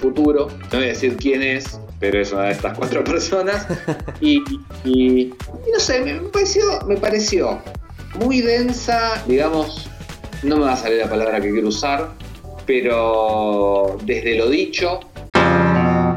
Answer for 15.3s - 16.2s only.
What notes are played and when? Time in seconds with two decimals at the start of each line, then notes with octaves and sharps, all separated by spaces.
15.35 F2 C#3 F3 G3
15.76 B2